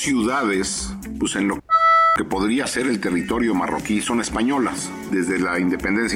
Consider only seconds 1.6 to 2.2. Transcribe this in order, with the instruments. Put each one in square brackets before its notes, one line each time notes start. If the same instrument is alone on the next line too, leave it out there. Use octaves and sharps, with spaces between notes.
[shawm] E5